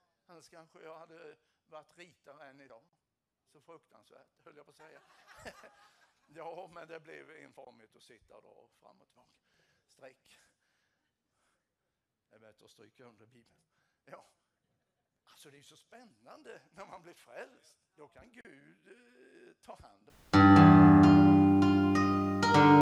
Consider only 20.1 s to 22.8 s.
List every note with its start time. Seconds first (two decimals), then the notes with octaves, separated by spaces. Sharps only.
20.33 G2
20.56 E2
21.03 F4
21.62 F4
21.95 D#5
22.42 A#4
22.54 D3